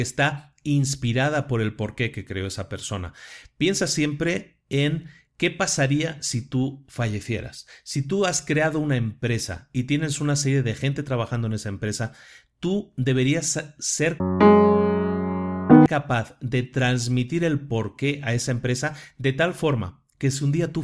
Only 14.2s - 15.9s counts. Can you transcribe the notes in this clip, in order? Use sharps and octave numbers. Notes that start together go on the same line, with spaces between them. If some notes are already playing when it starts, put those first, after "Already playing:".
Already playing: F#2
G#3
D#3 B3